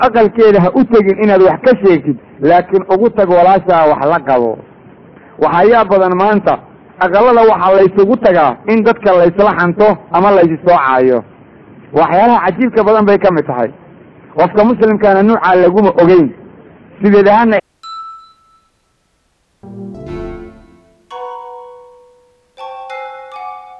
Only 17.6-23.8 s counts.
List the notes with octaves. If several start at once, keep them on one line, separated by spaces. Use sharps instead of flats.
E6
A#2 G3
C#2 D3 E5
D1 F2 A2 A3 F4
B4 F#5 A#5 B5 C#6
C5 G5 A5 C#6
C5 G#5 E6 F#6 A#6 C7
F#5 G#5 D6